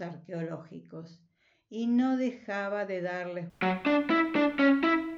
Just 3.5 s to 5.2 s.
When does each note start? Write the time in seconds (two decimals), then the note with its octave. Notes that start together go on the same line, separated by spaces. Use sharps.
3.62 F#3
3.86 D4
4.10 E4
4.36 D4
4.59 C#4
4.84 E4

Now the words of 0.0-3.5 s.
arqueológicos, y no dejaba de darles